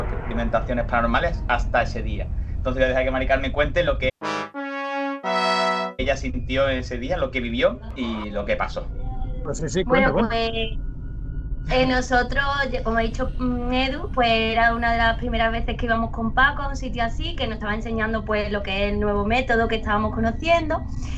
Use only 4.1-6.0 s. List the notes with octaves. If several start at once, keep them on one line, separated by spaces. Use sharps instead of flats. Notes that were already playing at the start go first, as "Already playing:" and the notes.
G#2 D#3 E3 G3
C#4
F#3 B3 E5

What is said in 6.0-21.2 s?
ella sintió en ese día, lo que vivió y lo que pasó. Pues sí, sí, cuenta, Bueno, pues eh, nosotros, como ha dicho mm, Edu, pues era una de las primeras veces que íbamos con Paco a un sitio así, que nos estaba enseñando pues lo que es el nuevo método que estábamos conociendo.